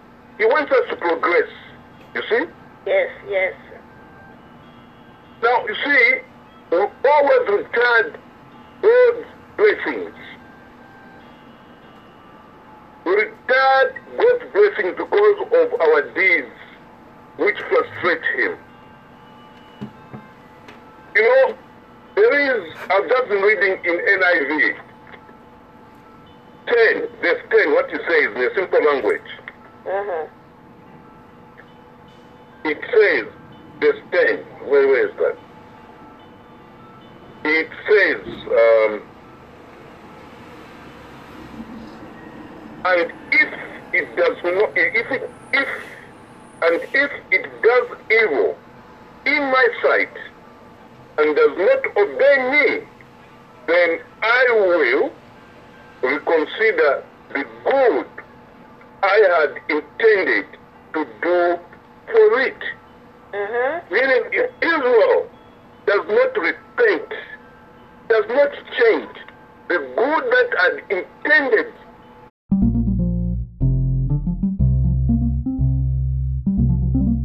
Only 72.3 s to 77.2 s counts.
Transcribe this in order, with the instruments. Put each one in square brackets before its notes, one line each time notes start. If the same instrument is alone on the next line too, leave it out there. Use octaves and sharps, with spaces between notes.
[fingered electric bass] G3
A#1 A#2 A#3
A#3
G3
F3
F1 F2 C3
D3
F3
G3
C2 C3 G3
F3
A#3
A#3
C4
C2 C3
G3
C2 C3 A#3
F3
F3
C4
G3
A#3